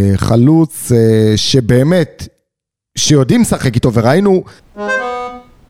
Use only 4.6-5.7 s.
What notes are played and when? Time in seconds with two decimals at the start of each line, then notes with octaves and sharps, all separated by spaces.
4.77 G#3
4.88 C5
4.99 B3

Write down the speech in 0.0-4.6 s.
חלוץ אה, שבאמת, שיודעים לשחק איתו, וראינו